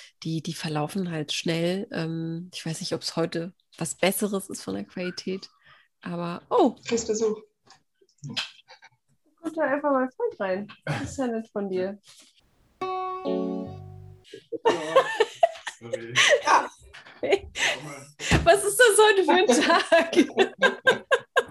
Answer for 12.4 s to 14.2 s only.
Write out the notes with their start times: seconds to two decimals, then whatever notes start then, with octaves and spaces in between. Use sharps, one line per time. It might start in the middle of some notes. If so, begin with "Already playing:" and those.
12.81 F#4
13.25 F#3 A3 C#4
13.66 G1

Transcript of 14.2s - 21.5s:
Ja. Was ist das heute für ein Tag?